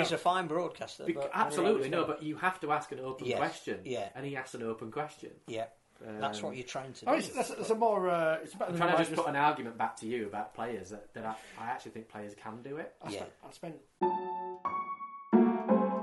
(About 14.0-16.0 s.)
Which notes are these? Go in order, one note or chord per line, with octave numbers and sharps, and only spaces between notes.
F#3 A5
C#6
A3 A#3 F#4
G3 A3 C4 C5 G#5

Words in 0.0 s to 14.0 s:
is a fine broadcaster. Be- but- absolutely no, but you have to ask an open Yes, question. yeah. and he asked an open question. Yeah, that's Um, what you're trying to do. Oh, it's, that's, that's a more. Uh, it's better I'm trying to I just put an argument back to you about players that, that I, I actually think players can do it. I spent, I spent